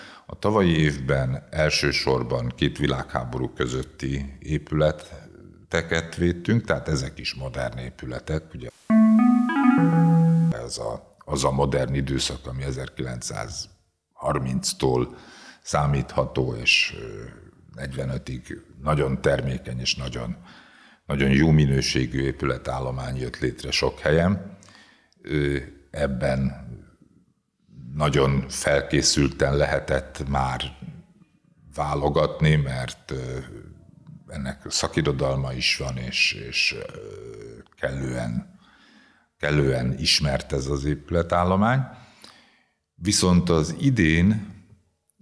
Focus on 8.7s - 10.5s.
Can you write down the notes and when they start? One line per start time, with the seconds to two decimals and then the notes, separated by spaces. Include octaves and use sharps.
8.90 A3
9.19 B3
9.49 E4
9.56 C#4
9.64 B3
9.70 C#4
9.78 E3
9.93 E3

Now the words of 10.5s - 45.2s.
az a, az a modern időszak, ami 1930-tól számítható, és 45-ig nagyon termékeny és nagyon, nagyon jó minőségű épületállomány jött létre sok helyen. Ebben nagyon felkészülten lehetett már válogatni, mert ennek szakirodalma is van, és, és kellően, kellően ismert ez az épületállomány. Viszont az idén,